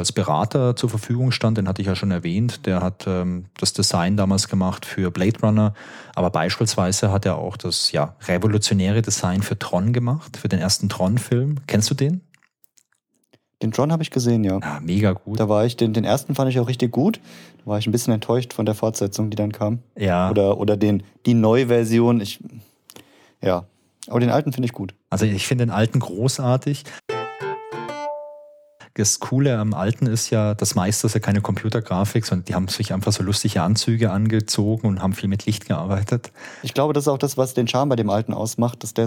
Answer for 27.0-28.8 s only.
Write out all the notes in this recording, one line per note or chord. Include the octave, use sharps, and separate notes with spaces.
A#2 A3 C4 A4
D3 G3 A#3
D3 G3 A#3 F4
D4